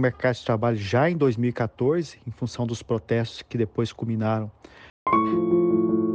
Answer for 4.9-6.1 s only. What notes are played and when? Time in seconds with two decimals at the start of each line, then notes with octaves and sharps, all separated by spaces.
5.07 C6
5.12 A2 C#6
5.32 F3
5.51 F3
5.70 A2
5.89 A2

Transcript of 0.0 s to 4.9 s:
mercado de trabalho já em 2014, em função dos protestos que depois culminaram